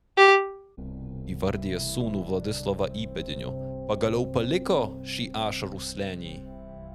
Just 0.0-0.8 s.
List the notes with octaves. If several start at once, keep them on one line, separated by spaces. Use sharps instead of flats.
G4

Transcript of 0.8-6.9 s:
įvardėjęs sūnų Vladislavą įpėdiniu, pagaliau paliko šį ašarų slenį.